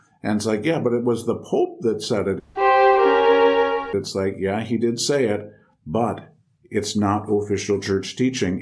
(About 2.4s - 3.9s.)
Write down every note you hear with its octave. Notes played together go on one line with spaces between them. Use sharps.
G4 C5
C#4 A#4